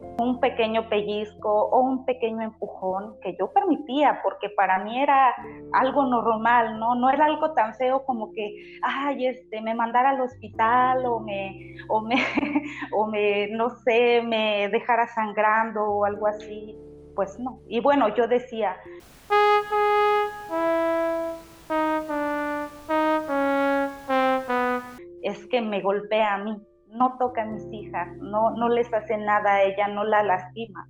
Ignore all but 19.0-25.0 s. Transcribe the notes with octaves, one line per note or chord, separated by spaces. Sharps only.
G#4
G#4
E4
D#4
D4
D#4
C#4
C4
B3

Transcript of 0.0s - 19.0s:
un pequeño pellizco o un pequeño empujón que yo permitía, porque para mí era algo normal, ¿no? No era algo tan feo como que, ay, este, me mandara al hospital o me, o me, o me, no sé, me dejara sangrando o algo así. Pues no. Y bueno, yo decía,